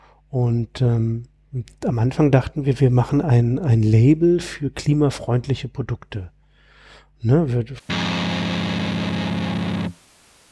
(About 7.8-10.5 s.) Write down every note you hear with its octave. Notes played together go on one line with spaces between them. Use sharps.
F2 G#2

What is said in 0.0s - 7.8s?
Und ähm, und am Anfang dachten wir, wir machen ein, ein Label für klimafreundliche Produkte. Ne, wir